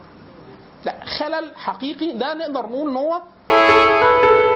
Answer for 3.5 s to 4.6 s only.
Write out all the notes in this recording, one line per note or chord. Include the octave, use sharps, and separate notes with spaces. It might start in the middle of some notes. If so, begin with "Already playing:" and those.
Already playing: E4 G#4 A4 C#5 E5
A4
B4
A4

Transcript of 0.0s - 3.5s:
لا خلل حقيقي. ده نقدر نقول إن هو